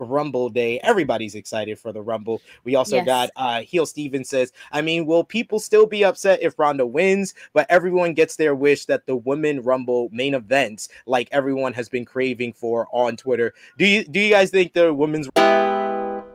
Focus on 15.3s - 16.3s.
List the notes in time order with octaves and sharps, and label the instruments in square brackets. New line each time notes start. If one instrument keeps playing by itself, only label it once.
[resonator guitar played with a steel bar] G#3 B3 E4 G4 B4 E5